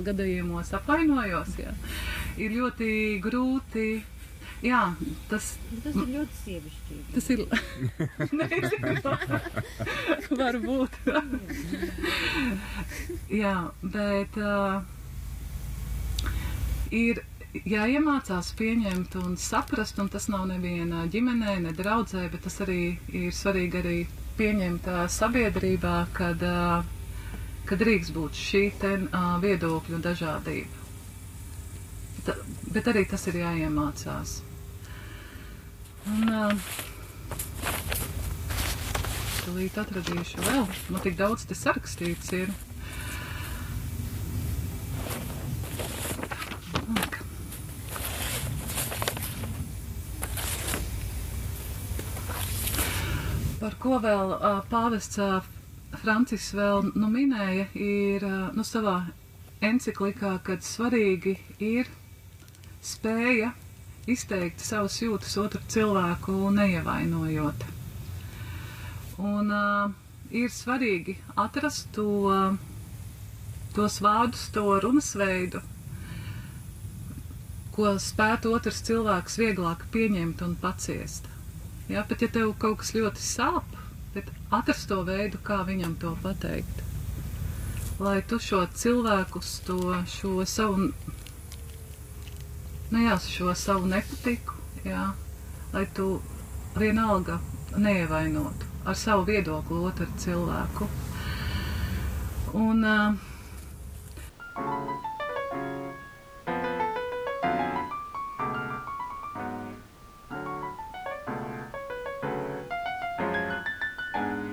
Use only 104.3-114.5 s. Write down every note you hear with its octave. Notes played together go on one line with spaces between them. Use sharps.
F6
D2 C#3 F#3 A3 F4 C#6
A5
B5
B5
A5
D5
B4
C#5
C#3 F#3 C#4 F4
F2 F3 B3 B4
B4
A4
B4
B4
C#5
F2 D3 F#3 B3 F4 F5
G#5
B5
D6
C#6
C#2 B2 A3 D6
F6
D6
C#6
B5
C#6
D6
G#2 F#3 B3
D2 D3 F#3 F6
C#6
B5
A5
F#5
C#5
D5
C#2 B2 A3 F4
C#5
B4
C#5
D2 C#3 F#3 A3 B4
F5
F#5
F5
F#2 F3 G#3 C#4 F4
G#6
F#6
A6
A6
F#6
G#2 G#3 B3 D4 G#5